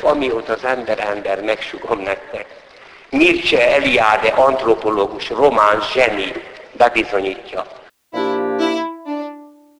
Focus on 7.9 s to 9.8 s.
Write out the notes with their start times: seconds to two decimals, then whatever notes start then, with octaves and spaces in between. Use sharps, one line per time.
8.13 A#2 F3 A#3 D4 E4 G4
8.60 E4
9.06 D4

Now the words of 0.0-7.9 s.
amióta az ember ember, megsugom nektek. Mircea Eliade, antropológus, román zseni bebizonyítja.